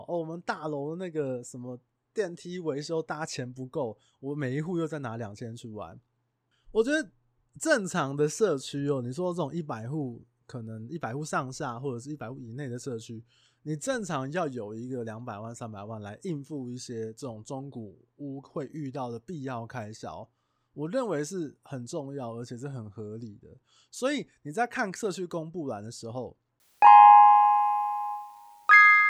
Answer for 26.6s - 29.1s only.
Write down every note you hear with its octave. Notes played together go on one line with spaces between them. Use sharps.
G#5 A#5 C6
D#6 G#6 C7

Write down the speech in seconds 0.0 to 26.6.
哦，我们大楼的那个什么电梯维修搭钱不够，我每一户又再拿两千出来。我觉得正常的社区哦，你说这种一百户，可能一百户上下或者是一百户以内的社区，你正常要有一个两百万、三百万来应付一些这种中古屋会遇到的必要开销，我认为是很重要，而且是很合理的。所以你在看社区公布栏的时候，